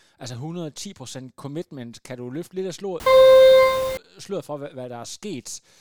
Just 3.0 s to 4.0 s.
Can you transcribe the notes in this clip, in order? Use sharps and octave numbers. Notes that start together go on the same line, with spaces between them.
C5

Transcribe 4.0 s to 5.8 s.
sløret for, hvad, hvad der er sket